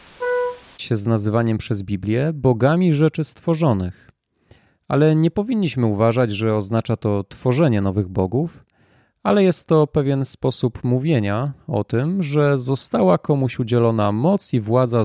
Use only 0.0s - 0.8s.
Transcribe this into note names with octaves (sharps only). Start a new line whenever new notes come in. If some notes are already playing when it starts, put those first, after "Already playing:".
B4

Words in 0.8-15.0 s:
się z nazywaniem przez Biblię bogami rzeczy stworzonych, ale nie powinniśmy uważać, że oznacza to tworzenie nowych bogów, ale jest to pewien sposób mówienia o tym, że została komuś udzielona moc i władza